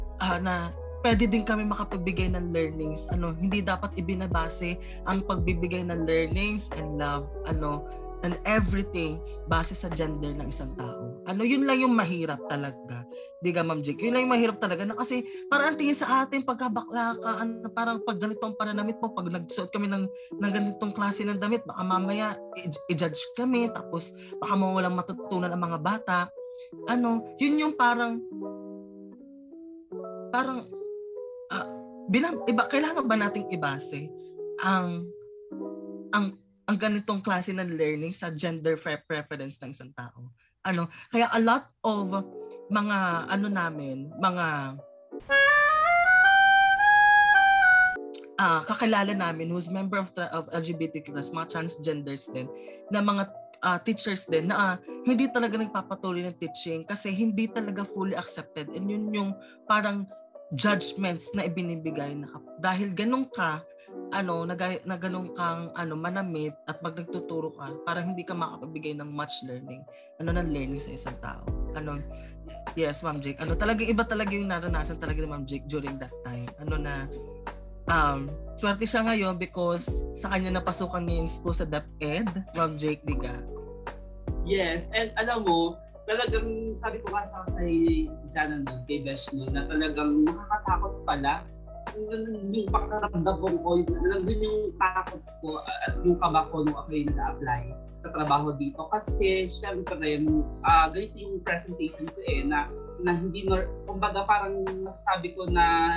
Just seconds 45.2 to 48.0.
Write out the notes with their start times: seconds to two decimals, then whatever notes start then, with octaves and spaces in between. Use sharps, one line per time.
45.30 C#5
45.50 D5
45.68 D#5
45.86 F5
46.05 F#5
46.24 G5
46.79 G#5
47.34 G5
47.62 F#5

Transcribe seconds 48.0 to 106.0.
uh, kakilala namin who's member of the of LGBTQ+, mga transgenders din, na mga uh, teachers din na uh, hindi talaga nagpapatuloy ng teaching kasi hindi talaga fully accepted. And yun yung parang judgments na ibinibigay na dahil ganun ka ano na, na kang ano manamit at pag nagtuturo ka parang hindi ka makapagbigay ng much learning. Ano ng learning sa isang tao? Ano yes ma'am Jake. Ano talagang iba talaga yung naranasan talaga ni ma'am Jake during that time. Ano na um swerte siya ngayon because sa kanya napasukan niya yung school sa DepEd. Ma'am Jake diga yes and alam mo talagang sabi ko nga sa kay Jana no, kay Besh no, na talagang nakakatakot pala yung pakaramdam ko, nandun yung takot ko at yung kaba ko nung ako yung nag-apply sa trabaho dito. Kasi syempre, uh, ganito yung presentation ko eh, na, na hindi, nor, kumbaga parang masasabi ko na